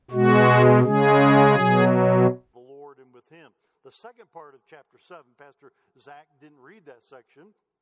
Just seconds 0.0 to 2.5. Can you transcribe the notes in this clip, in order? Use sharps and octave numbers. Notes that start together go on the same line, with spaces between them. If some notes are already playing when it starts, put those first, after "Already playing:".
B2 G#3 F#4
C#3 G#3 G#4
B2 F#3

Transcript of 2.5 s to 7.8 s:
the Lord and with him. The second part of chapter 7, Pastor Zach didn't read that section.